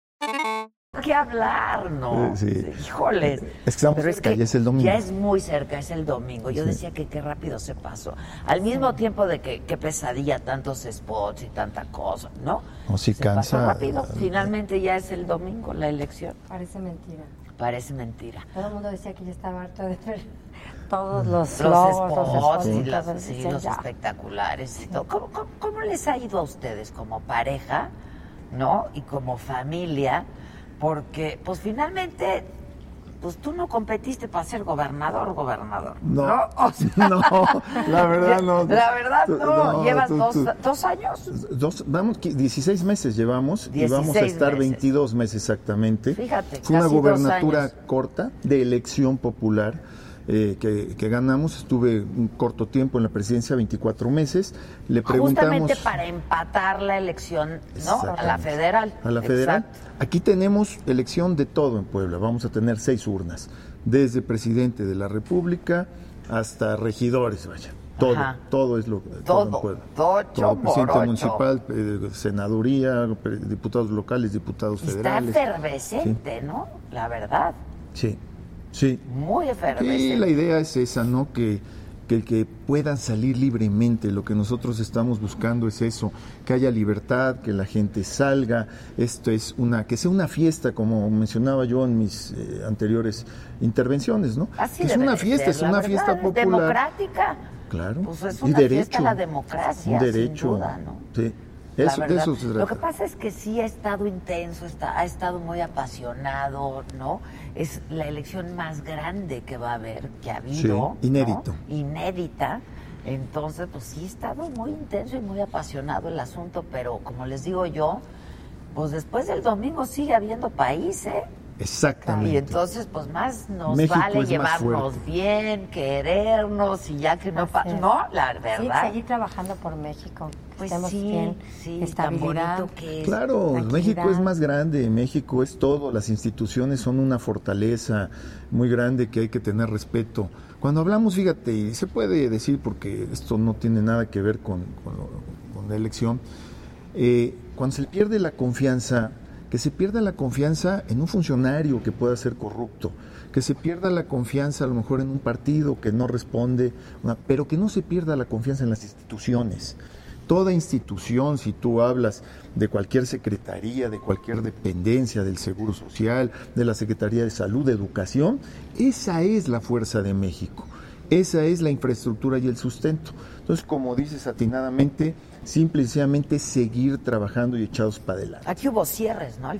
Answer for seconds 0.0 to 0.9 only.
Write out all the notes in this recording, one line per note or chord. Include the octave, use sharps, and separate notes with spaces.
D4
A3
C#4
D#4
A3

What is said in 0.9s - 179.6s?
qué hablar, ¿no? Sí. Híjoles. Es que estamos Pero cerca, ya es el domingo. Ya es muy cerca, es el domingo. Yo Sí. decía que qué rápido se pasó. Al mismo tiempo de que qué pesadilla tantos spots y tanta cosa, ¿no? No, se pasó cansa. rápido. Finalmente ya es el domingo la elección. Parece mentira. Parece mentira. Todo el mundo decía que ya estaba harto de ver todos los, Los logos, los spots spots y las- sí, los espectaculares y todo. ¿Cómo, cómo, cómo les ha ido a ustedes como pareja, no? Y como familia, porque pues finalmente, pues tú no competiste para ser gobernador, gobernador. No, O sea, no, la verdad no. La verdad no. no, Llevas tú- dos, tú- dos años. Dos, vamos, qui- 16 meses llevamos y vamos a 16 estar meses. 22 meses exactamente. Fíjate, Fue una gobernatura años. corta de elección popular eh, que, que ganamos. Estuve un corto tiempo en la presidencia, 24 meses. Le preguntamos... Justamente para empatar la elección, ¿no? A la federal. A la federal. Exacto. Aquí tenemos elección de todo en Puebla. Vamos a tener seis urnas, desde presidente de la República hasta regidores, vaya. Todo, Ajá. todo es lo Todo, en Puebla. tocho, todo, presidente morocho. municipal, eh, senaduría, diputados locales, diputados Está federales. efervescente, ¿no? La verdad. Sí, sí. Muy efervescente. Sí, la idea es esa, ¿no? Que, que el que puedan salir libremente, lo que nosotros estamos buscando es eso, que haya libertad, que la gente salga, esto es una, que sea una fiesta, como mencionaba yo en mis eh, anteriores intervenciones, ¿no? Así que es una fiesta, ser, es una verdad, fiesta es popular. Democrática. Claro. Pues es y una derecho. fiesta a la democracia, Un sin derecho. duda, ¿no? Sí. La de verdad. eso se Lo que pasa es que sí ha estado intenso, está, ha estado muy apasionado, ¿no? Es la elección más grande que va a haber, que ha habido. Sí, inédito. ¿no? Inédita. Entonces, pues sí ha estado muy intenso y muy apasionado el asunto, pero como les digo yo, pues después del domingo sigue habiendo país, ¿eh? Exactamente. Y entonces, pues más nos México vale llevarnos bien, querernos y ya que no pasa. No, la Sí, verdad. seguir trabajando por México. que Pues estemos sí, bien, sí, tan estabilidad. bonito que es. Claro, tranquilidad. México es más grande, México es todo, las instituciones son una fortaleza muy grande que hay que tener respeto. Cuando hablamos, fíjate, y se puede decir porque esto no tiene nada que ver con, con la elección, eh, cuando se pierde la confianza, que se pierda la confianza en un funcionario que pueda ser corrupto, que se pierda la confianza a lo mejor en un partido que no responde, pero que no se pierda la confianza en las instituciones. Toda institución, si tú hablas de cualquier secretaría, de cualquier dependencia del Seguro Social, de la Secretaría de Salud, de Educación, esa es la fuerza de México. Esa es la infraestructura y el sustento. Entonces, como dices atinadamente, simple y sencillamente seguir trabajando y echados para adelante. Aquí hubo cierres, ¿no? El